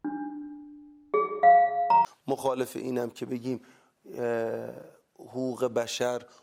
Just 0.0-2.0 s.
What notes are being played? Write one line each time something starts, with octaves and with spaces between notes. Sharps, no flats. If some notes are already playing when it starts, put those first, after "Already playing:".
D4
G#4
F5
A#5